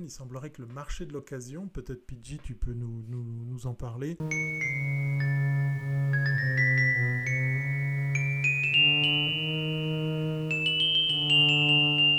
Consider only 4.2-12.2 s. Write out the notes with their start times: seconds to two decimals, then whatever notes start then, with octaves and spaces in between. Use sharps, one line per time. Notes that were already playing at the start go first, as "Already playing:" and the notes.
Already playing: D#3
4.31 C#7
4.61 C#3 C7
5.20 A6
5.79 C#3
6.13 G#6
6.26 A6
6.38 C3 A#6
6.58 B6
6.78 B6
6.97 B2
7.27 C3 C#7
7.56 C#3
8.15 D7
8.44 D#7
8.64 E7
8.74 D3 F7
9.04 F#7
9.33 D#3
10.51 E7
10.66 F#7
10.80 G7
10.95 G7
11.09 D3 F#7
11.30 F7
11.49 E7
11.69 F7
11.98 F7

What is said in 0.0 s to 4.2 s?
Il semblerait que le marché de l'occasion, peut-être PG, tu peux nous, nous, en parler,